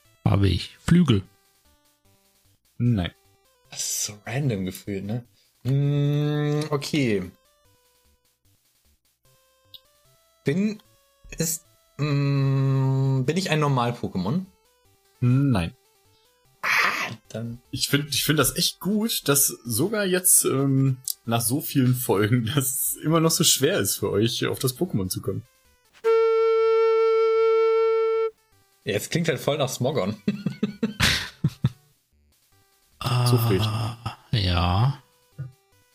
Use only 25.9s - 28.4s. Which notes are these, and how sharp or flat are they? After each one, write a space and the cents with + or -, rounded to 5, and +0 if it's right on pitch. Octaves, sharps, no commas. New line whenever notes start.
A4 +35